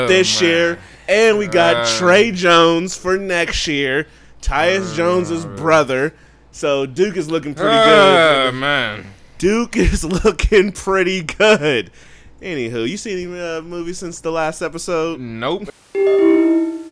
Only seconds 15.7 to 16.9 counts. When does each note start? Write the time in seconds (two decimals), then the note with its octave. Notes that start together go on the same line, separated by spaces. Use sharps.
15.95 G4
16.07 D#5
16.19 E4
16.30 D#4